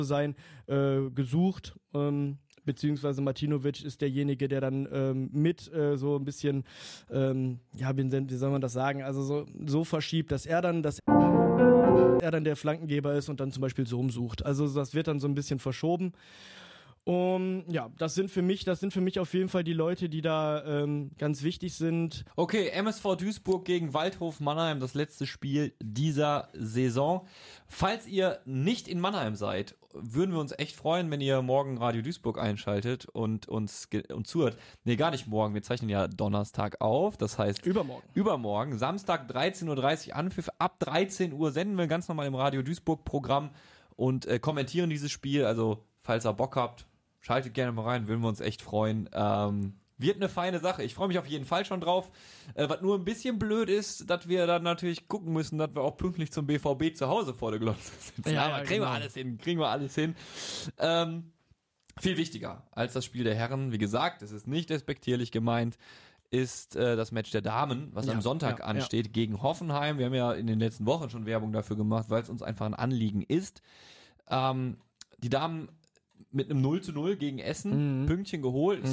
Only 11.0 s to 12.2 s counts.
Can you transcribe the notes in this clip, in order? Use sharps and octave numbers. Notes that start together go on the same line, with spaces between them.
D2 C#3 F3 D4
A#3
B3
C2 B2 C4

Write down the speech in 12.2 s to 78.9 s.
er dann der Flankengeber ist und dann zum Beispiel so umsucht. Also das wird dann so ein bisschen verschoben. Um, ja, das sind für mich, das sind für mich auf jeden Fall die Leute, die da ähm, ganz wichtig sind. Okay, MSV Duisburg gegen Waldhof Mannheim, das letzte Spiel dieser Saison. Falls ihr nicht in Mannheim seid, würden wir uns echt freuen, wenn ihr morgen Radio Duisburg einschaltet und uns uns zuhört. Nee, gar nicht morgen, wir zeichnen ja Donnerstag auf, das heißt Übermorgen. Übermorgen, Samstag 13.30 Uhr Anpfiff, ab 13 Uhr senden wir ganz normal im Radio Duisburg Programm und äh, kommentieren dieses Spiel, also falls ihr Bock habt, schaltet gerne mal rein, würden wir uns echt freuen. Ähm, wird eine feine Sache. Ich freue mich auf jeden Fall schon drauf. Äh, was nur ein bisschen blöd ist, dass wir dann natürlich gucken müssen, dass wir auch pünktlich zum BVB zu Hause vor der Glotze sitzen. Ja, Aber ja, kriegen wir genau. alles hin, kriegen wir alles hin. Ähm, viel wichtiger als das Spiel der Herren, wie gesagt, es ist nicht respektierlich gemeint, ist äh, das Match der Damen, was Ja, am Sonntag ja, ansteht, gegen Hoffenheim. Wir haben ja in den letzten Wochen schon Werbung dafür gemacht, weil es uns einfach ein Anliegen ist. Ähm, die Damen mit einem 0 zu 0 gegen Essen, Pünktchen geholt, ist Mhm.